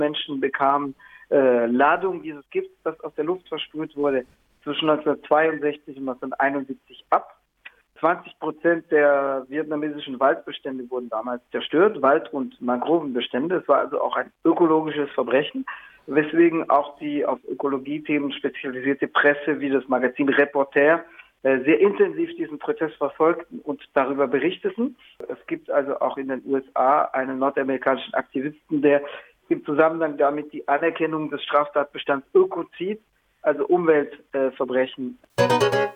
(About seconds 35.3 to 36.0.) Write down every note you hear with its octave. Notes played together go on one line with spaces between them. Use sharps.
F#3 B3
B3 D#4
G#3 C#4
G#3 C#4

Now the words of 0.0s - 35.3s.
Menschen bekamen äh, Ladung dieses Gifts, das aus der Luft versprüht wurde, zwischen 1962 und 1971 ab. 20 Prozent der vietnamesischen Waldbestände wurden damals zerstört, Wald- und Mangrovenbestände. Es war also auch ein ökologisches Verbrechen, weswegen auch die auf Ökologiethemen spezialisierte Presse wie das Magazin Reporter sehr intensiv diesen Prozess verfolgten und darüber berichteten. Es gibt also auch in den USA einen nordamerikanischen Aktivisten, der im Zusammenhang damit die Anerkennung des Straftatbestands Ökozid, also Umweltverbrechen,